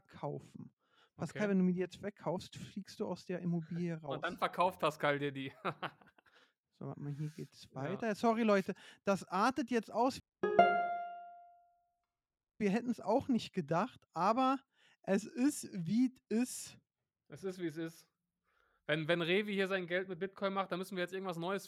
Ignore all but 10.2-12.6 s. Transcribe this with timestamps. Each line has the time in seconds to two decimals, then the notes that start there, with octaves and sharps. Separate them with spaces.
10.43 G#4
10.59 F5